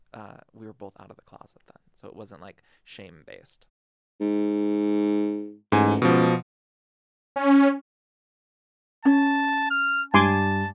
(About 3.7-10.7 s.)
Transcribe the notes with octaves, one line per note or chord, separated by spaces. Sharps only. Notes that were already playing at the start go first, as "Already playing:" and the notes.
G#2
A1 G#2 G#5
C#2 B2 F3
C#4
C#4 A5
F6
G2 G#5 A5 C6 D6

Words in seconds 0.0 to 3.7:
Uh, we were both out of the closet then, so it wasn't like shame based.